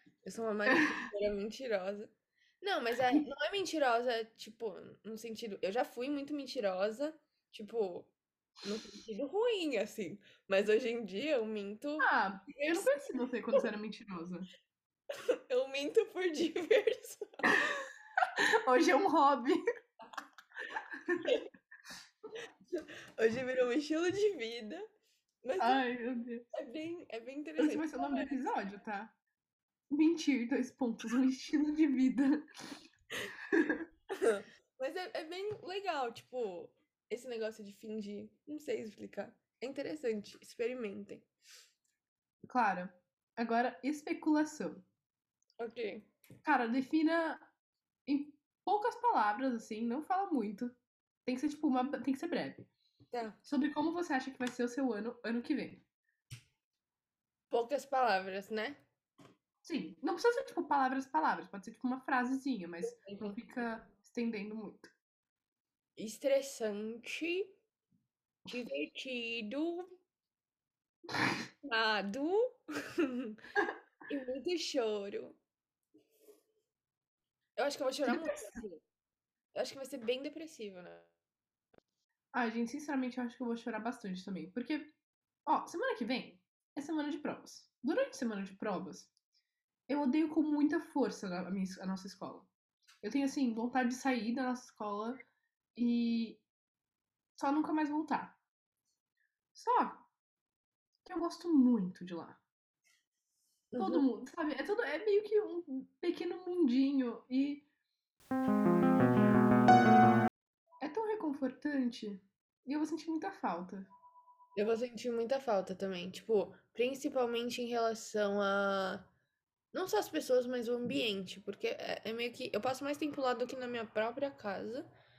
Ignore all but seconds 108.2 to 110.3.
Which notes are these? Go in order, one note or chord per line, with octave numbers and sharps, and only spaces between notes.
C4
G#3
F3
C4
B2
G#3
B2
B2
A#2 F#5
A3
A#2